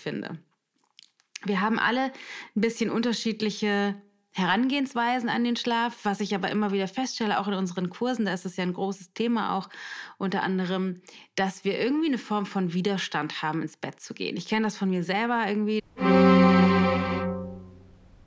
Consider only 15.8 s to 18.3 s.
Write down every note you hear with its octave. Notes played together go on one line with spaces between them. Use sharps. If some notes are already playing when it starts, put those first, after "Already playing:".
F#2 F#3 C4 G4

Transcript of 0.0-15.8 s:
finde. Wir haben alle ein bisschen unterschiedliche Herangehensweisen an den Schlaf, was ich aber immer wieder feststelle, auch in unseren Kursen, da ist es ja ein großes Thema auch unter anderem, dass wir irgendwie eine Form von Widerstand haben, ins Bett zu gehen. Ich kenne das von mir selber irgendwie,